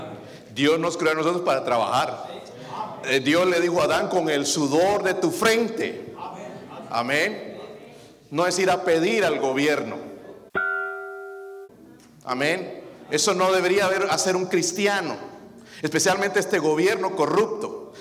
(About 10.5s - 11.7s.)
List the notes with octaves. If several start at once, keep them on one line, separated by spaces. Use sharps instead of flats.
G4 E5 F#5 F6 F#6